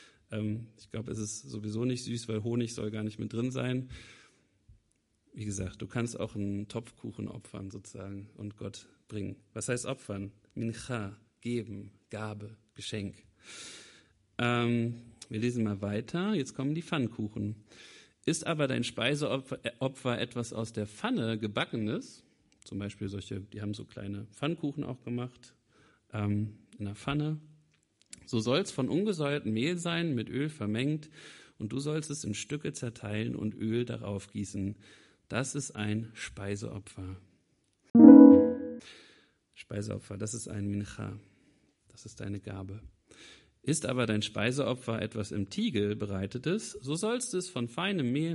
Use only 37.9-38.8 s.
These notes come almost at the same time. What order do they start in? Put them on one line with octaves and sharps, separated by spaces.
A#3 D#4 C#4 B4